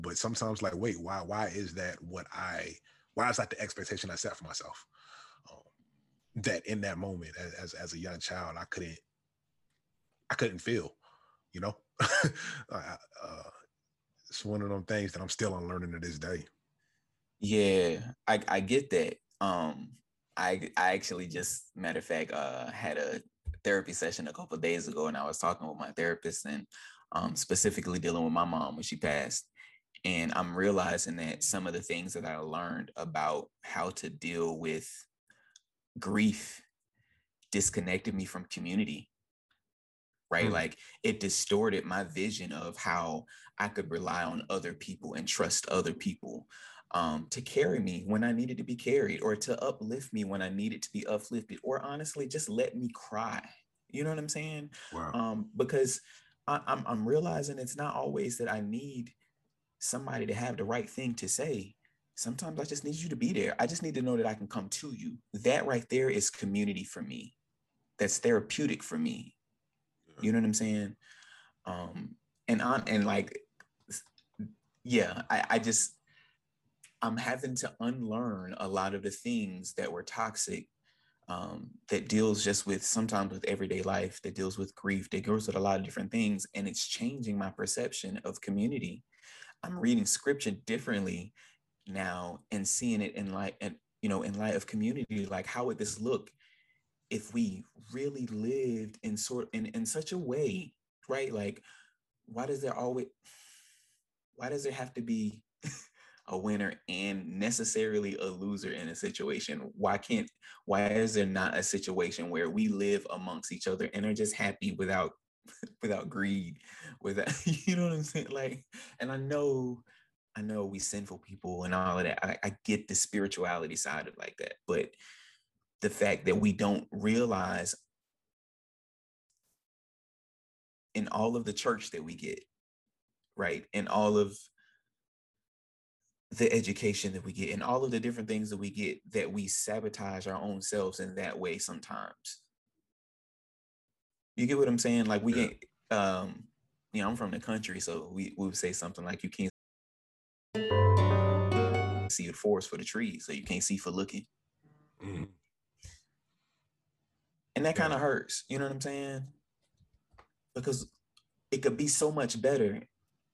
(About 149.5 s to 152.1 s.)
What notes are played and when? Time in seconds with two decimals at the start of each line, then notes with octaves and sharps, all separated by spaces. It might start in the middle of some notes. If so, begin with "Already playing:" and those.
150.55 A3
150.70 G2 C5 B5
150.97 C3 F#3 D4
151.10 G4 D#5
151.52 A#3 F#4
151.74 F#5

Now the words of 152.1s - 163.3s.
see the forest for the trees, so you can't see for looking. Mm-hmm. And that kind of hurts, you know what I'm saying? Because it could be so much better.